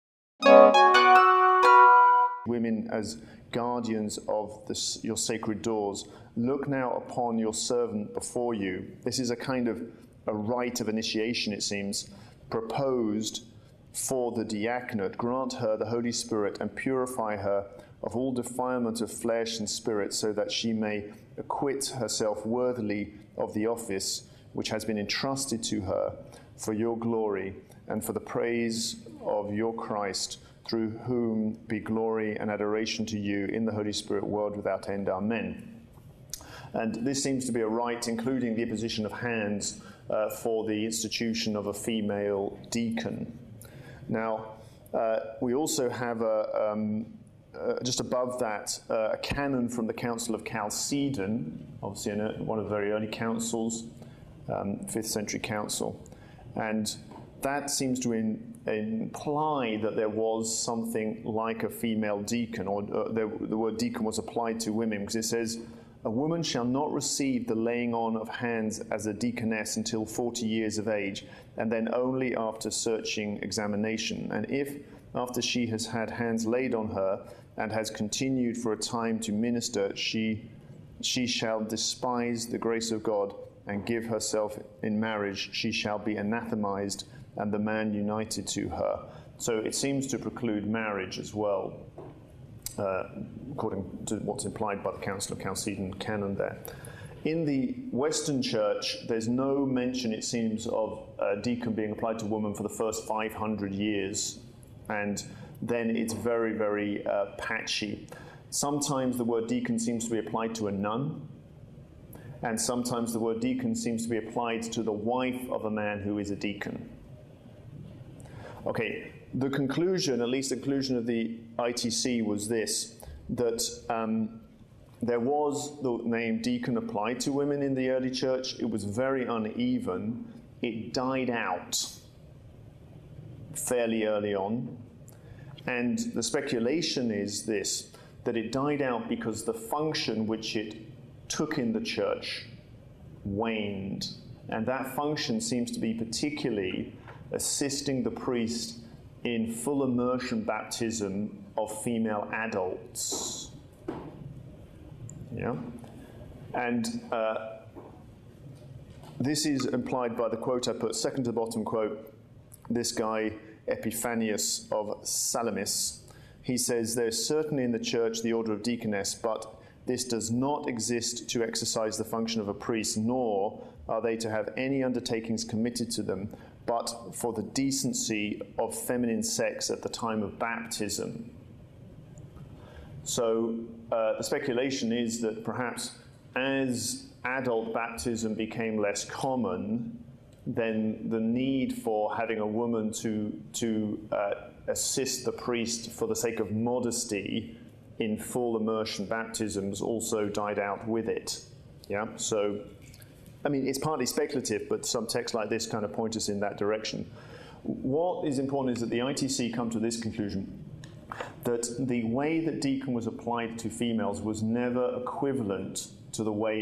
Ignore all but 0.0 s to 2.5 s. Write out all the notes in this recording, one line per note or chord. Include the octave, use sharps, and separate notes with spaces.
G#3 B3 C#4 C#5 D#6
F#4 G#5
B3 F#5 D6 F#6
E6
B4 F6